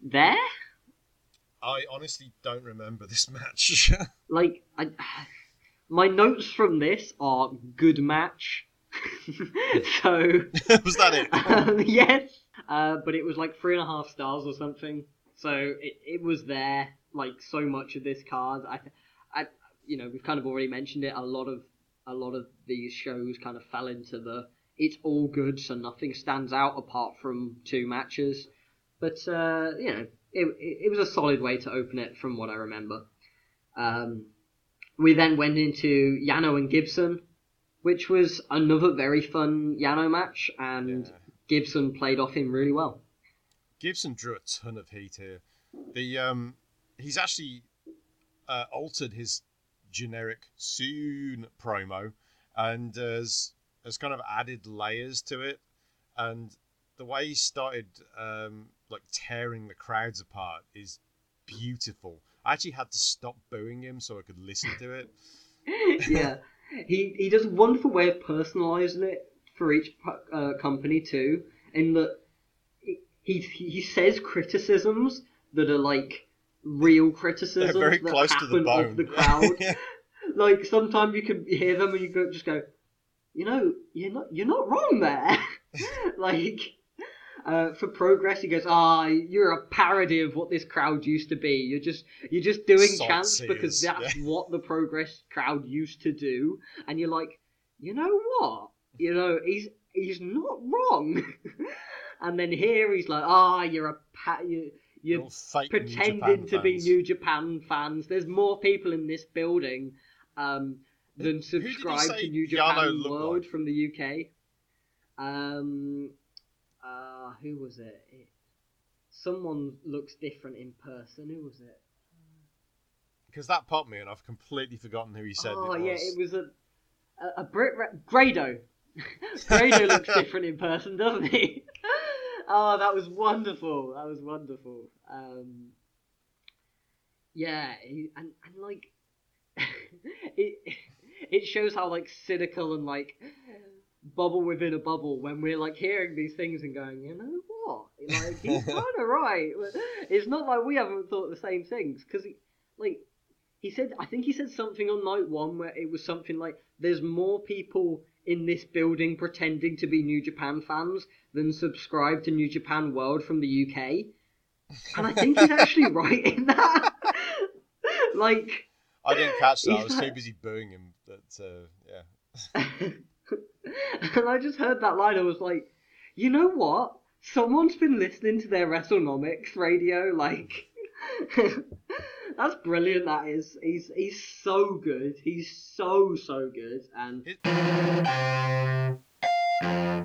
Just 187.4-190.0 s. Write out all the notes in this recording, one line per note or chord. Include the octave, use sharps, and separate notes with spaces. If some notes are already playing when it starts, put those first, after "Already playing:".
E3 F3
C3 G5
F5
F2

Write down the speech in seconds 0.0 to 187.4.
there. I honestly don't remember this match. like I, my notes from this are good match. so Was that it? um, yes, uh, but it was like three and a half stars or something. So it, it was there. Like so much of this card, I, I, you know, we've kind of already mentioned it. A lot of a lot of these shows kind of fell into the it's all good, so nothing stands out apart from two matches. But uh, you know, it, it, it was a solid way to open it from what I remember. Um, we then went into Yano and Gibson, which was another very fun Yano match, and Yeah. Gibson played off him really well. Gibson drew a ton of heat here. The um, he's actually uh, altered his generic soon promo and has has kind of added layers to it. And the way he started um, like tearing the crowds apart is beautiful. I actually had to stop booing him so I could listen to it. yeah, he he does a wonderful way of personalising it for each uh, company too, in that he he he says criticisms that are like real criticisms They're very that close to happen the of bone. the crowd. Yeah. like sometimes you can hear them and you go just go, you know, you're not you're not wrong there. like uh, for progress, he goes, ah, you're a parody of what this crowd used to be. You're just you're just doing chants because that's yeah. what the progress crowd used to do, and you're like, you know what? You know, he's he's not wrong. and then here he's like, ah, you're a pa- you, you're All fake New pretending to be. New Japan fans. There's more people in this building um, than subscribe to New Japan World like? from the UK. Um, uh, who was it? it? Someone looks different in person. Who was it? Because that popped me and I've completely forgotten who he said oh it yeah, it was a a, a Brit Ra- Grado. Grado looks different in person, doesn't he? oh, that was wonderful. That was wonderful. Um, yeah, he, and and like it it shows how like cynical and like bubble within a bubble when we're like hearing these things and going, you know what? Like he's kind of right. It's not like we haven't thought the same things because he like he said I think he said something on night one where it was something like there's more people in this building pretending to be New Japan fans than subscribe to New Japan World from the UK. And I think he's actually right in that. like I didn't catch that. I was too busy booing him. That uh, yeah. and I just heard that line. I was like, you know what? Someone's been listening to their WrestleNomics radio. Like, that's brilliant. That is. He's he's so good. He's so so good, and His,